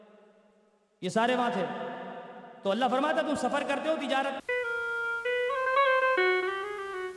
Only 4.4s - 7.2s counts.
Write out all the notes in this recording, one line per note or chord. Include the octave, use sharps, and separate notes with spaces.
B4
A#4
B4
C#5
C5
C5
C#5
C5
C5
F#4
F#4
G4
G#4
G4
F#4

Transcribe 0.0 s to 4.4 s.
یہ سارے وہاں تھے۔ تو اللہ فرماتا تم سفر کرتے ہو تجارت